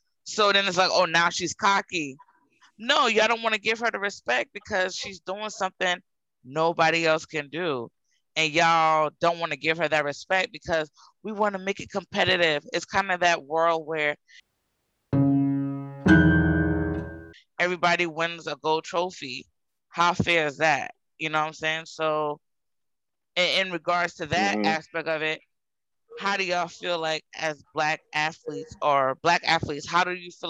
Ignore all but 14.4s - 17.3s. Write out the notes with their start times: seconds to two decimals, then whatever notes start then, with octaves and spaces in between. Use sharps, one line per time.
15.13 C#3
16.05 B1 E2 D#3 E4 F#6 G6